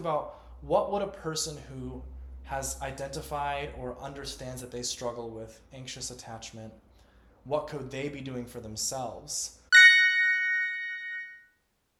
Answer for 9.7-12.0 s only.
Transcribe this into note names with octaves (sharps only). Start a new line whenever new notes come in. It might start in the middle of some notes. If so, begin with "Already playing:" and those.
F#6 A#6 C#7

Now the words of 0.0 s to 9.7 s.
about what would a person who has identified or understands that they struggle with anxious attachment, what could they be doing for themselves?